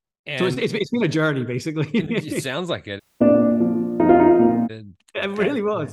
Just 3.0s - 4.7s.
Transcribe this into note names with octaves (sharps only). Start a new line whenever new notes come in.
A#2 D4
F3
F3 D#4
F4
D#4
A#2